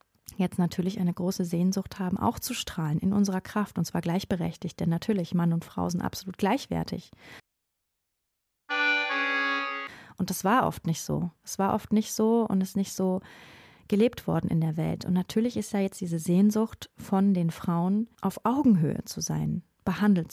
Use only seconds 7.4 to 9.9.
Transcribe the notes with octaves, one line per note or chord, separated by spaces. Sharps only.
D4 B4 D5 G5
C#4 G#4 C#5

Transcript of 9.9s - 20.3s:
Und das war oft nicht so. Es war oft nicht so und ist nicht so gelebt worden in der Welt. Und natürlich ist ja jetzt diese Sehnsucht von den Frauen auf Augenhöhe zu sein, behandelt